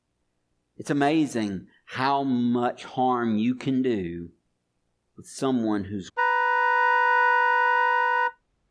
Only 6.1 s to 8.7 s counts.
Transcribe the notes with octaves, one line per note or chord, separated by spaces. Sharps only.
B4 A#5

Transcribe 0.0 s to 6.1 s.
It's amazing how much harm you can do with someone who's